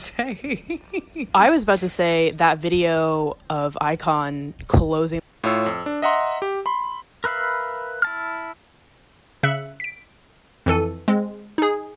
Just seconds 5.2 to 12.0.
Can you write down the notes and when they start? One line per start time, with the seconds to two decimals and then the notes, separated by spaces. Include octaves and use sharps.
5.44 A2 F4 C#5 E6
5.66 F2
5.86 D4
6.02 D#5 E5 F#5 A#5 C6
6.42 G4
6.66 B5 C6
7.24 A#4 B4 E5 F5 B5
8.02 E4 A5 F6
9.43 C#3 E5 F#6 C#7
9.80 B6 D7
10.66 F2 E3 A4 D#7
11.08 G#3 C4
11.58 D#4 G#4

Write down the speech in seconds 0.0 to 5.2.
say? I was about to say that video of iKON closing